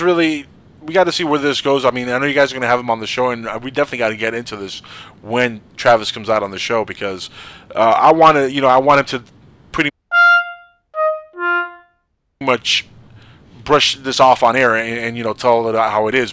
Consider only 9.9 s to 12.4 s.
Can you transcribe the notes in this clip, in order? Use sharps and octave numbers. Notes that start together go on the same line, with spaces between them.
F5
D#5
F4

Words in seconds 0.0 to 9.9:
really we got to see where this goes. I mean, I know you guys are going to have him on the show, and uh, we definitely got to get into this when Travis comes out on the show because uh, I want to, you know, I want him to pretty